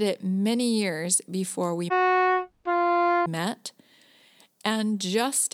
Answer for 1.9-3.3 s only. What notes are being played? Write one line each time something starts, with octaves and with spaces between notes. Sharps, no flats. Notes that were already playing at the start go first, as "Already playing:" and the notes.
Already playing: F#4
F4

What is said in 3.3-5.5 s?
met. And just